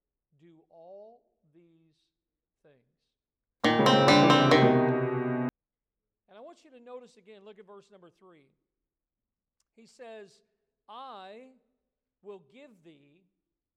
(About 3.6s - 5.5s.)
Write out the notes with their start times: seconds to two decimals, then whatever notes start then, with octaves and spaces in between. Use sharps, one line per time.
3.64 A#2 D#3
3.79 C#3
3.86 C4
3.93 C#3
4.07 D3 G3
4.22 E3
4.30 C4
4.37 C3
4.51 C3 D#3
4.62 B2